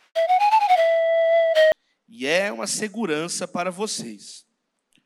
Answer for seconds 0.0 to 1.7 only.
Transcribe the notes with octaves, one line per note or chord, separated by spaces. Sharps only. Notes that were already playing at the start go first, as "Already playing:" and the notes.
E5
F#5
G#5
A5
G#5
F#5
E5
D#5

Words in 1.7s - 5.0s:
e é uma segurança para vocês.